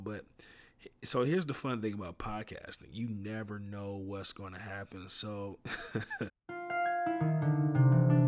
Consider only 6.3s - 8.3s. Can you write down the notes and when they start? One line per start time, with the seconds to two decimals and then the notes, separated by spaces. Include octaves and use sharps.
6.49 F4
6.70 F5
6.85 G#6
7.06 E4
7.20 D#3
7.42 D3
7.75 C3
7.92 E3
8.10 D4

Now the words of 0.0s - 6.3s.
But so here's the fun thing about podcasting. You never know what's going to happen. So